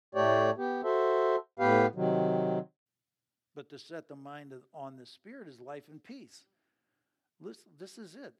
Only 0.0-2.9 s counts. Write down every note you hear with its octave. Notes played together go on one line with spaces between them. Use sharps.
A2 A3 G4 C#5 D5
B3 G4
F#4 A4 C5 E5
A2 B3 G4 B4 F5
C3 D#3 F#3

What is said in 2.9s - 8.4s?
but to set the mind on the Spirit is life and peace. Listen, this is it.